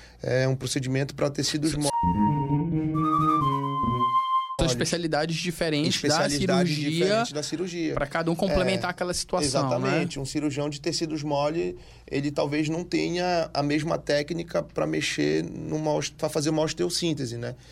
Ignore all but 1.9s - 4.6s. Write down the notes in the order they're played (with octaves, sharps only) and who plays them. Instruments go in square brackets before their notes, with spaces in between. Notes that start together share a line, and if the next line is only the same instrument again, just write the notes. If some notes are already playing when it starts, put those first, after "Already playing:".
Already playing: [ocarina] A#5
[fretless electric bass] F2
G#2
D3
C#3
D3
E3
D#3
D#3
[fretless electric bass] D#3 [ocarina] D6
[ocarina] D#6
D6
[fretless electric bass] D#3 [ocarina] D#6
[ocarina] D6
[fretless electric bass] C#3 [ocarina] C6
[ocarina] B5
C6
[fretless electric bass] A#2
B2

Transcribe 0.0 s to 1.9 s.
é um procedimento para tecidos moles.